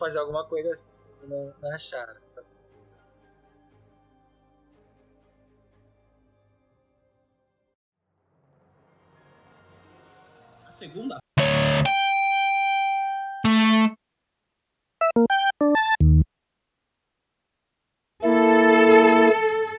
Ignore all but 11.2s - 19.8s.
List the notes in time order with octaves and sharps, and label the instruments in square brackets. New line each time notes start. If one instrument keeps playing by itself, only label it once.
[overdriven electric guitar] D2 C#5
G5
A3
[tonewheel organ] E5
A#3
G5
D4
A5
D#2
[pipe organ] A#3 E4 [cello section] A4